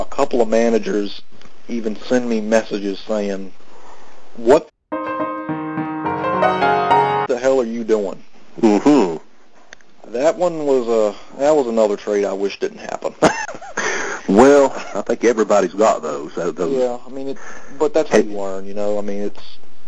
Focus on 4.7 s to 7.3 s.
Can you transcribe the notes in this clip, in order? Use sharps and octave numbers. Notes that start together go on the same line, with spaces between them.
D#4 C5
C5
D#4 C5
D#3
D#3
F#1 A#4
C5
F#3
D#5 F#5
C#3 F5 G#5
C#3 F#5 A#5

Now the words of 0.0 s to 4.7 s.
couple of managers even send me messages saying, "What